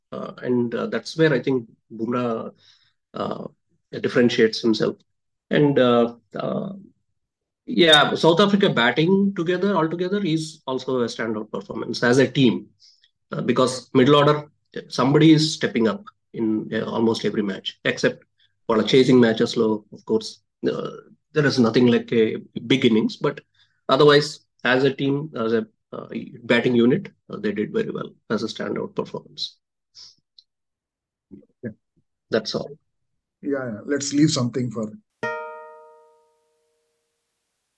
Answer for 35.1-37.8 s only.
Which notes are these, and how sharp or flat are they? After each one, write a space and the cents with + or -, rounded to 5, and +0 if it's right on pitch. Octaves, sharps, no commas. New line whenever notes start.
A#4 +0 D#5 +0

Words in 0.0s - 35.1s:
and that's where I think Bumrah differentiates himself and uh, uh, yeah, South Africa batting together altogether is also a standout performance as a team uh, because middle order somebody is stepping up in almost every match except for chasing matches low of course there is nothing like a big innings but otherwise as a team as a batting unit they did very well as a standout performance yeah. that's all yeah, yeah let's leave something for